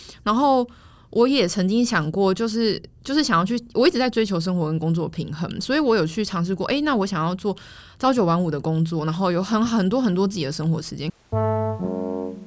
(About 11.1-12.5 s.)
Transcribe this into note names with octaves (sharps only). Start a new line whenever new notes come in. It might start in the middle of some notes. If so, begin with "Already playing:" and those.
G#2 A3
F#2 F#3 G#3